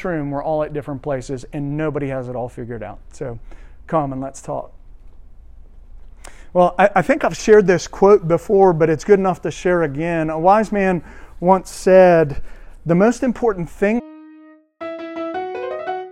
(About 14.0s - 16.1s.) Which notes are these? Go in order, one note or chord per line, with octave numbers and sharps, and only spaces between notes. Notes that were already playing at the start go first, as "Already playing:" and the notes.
Already playing: D#4 D#5
E4 E5
E4 E5
E4 E5
F#4 F#5
B4
C5
D#5
E5
F#4 F#5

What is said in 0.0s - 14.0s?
room, we're all at different places and nobody has it all figured out. So come and let's talk. Well, I, I think I've shared this quote before, but it's good enough to share again. A wise man once said, The most important thing